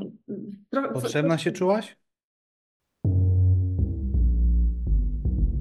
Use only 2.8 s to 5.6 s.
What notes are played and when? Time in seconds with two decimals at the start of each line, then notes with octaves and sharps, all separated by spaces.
3.05 F#2
3.79 C2
4.14 A#1
4.87 G1
5.25 B1
5.38 F#1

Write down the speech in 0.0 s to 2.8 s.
trochę, Potrzebna się czułaś?